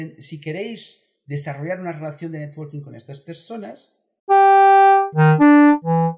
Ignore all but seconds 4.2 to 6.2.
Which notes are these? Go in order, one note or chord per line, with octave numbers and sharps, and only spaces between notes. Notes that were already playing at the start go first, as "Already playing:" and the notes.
G4
D#3
D4
E3